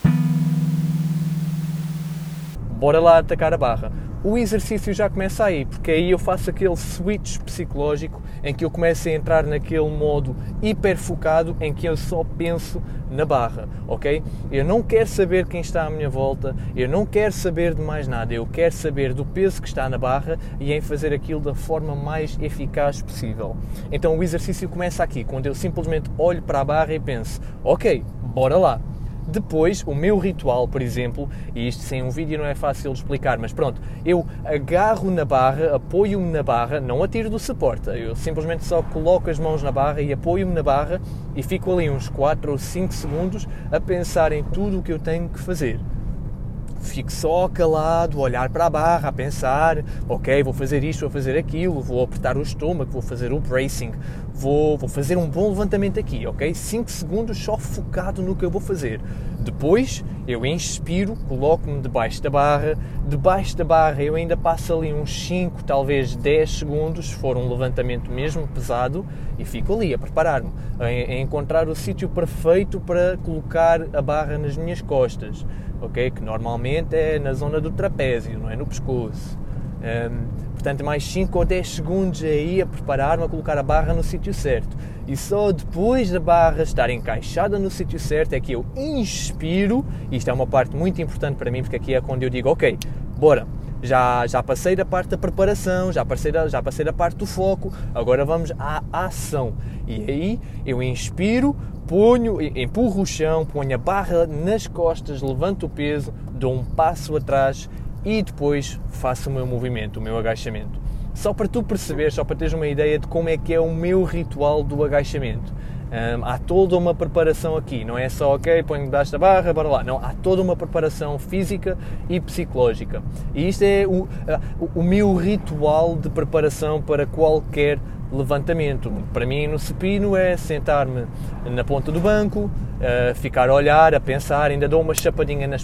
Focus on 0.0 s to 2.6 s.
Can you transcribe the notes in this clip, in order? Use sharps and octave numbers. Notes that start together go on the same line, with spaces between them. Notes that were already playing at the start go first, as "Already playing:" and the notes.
D#3 F3 A#3 B3